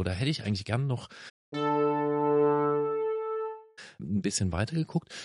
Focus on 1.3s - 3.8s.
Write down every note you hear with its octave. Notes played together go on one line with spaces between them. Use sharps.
D3 A4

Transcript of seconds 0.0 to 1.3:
Da hätte ich eigentlich gern noch